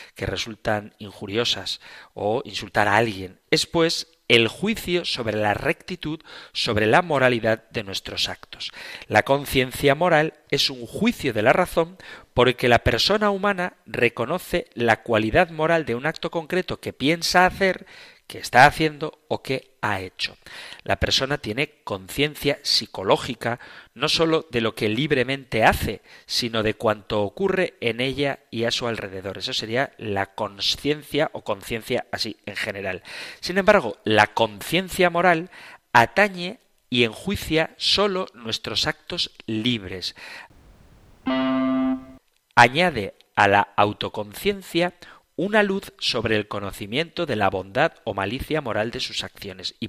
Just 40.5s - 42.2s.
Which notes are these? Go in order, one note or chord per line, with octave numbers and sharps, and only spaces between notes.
C4 E5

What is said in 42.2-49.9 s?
Añade a la autoconciencia una luz sobre el conocimiento de la bondad o malicia moral de sus acciones y